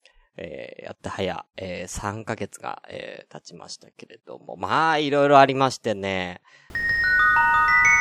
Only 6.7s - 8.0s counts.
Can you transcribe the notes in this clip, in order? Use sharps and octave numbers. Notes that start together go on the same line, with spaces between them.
A#6
A#6
F#6
D#6
A#5
D#6
B6
C#7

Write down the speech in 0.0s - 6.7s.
えー、やって早、えー、3ヶ月が、えー、経ちましたけれども、まあ、いろいろありましてね。